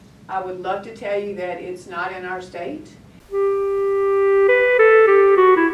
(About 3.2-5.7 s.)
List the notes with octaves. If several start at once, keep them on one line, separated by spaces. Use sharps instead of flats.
G4
B4
A4
G4
F#4
E4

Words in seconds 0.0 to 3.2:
I would love to tell you that it's not in our state,